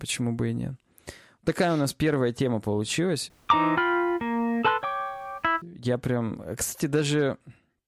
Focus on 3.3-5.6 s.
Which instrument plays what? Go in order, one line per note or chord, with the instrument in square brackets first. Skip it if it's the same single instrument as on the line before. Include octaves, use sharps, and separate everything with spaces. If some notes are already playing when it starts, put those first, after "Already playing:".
[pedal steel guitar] E3 D#4 C5 A#5 D6
F4 G5 B5 F6
A#3
A4 B4 A5 C6 F#6
C#5 G5 D6
E4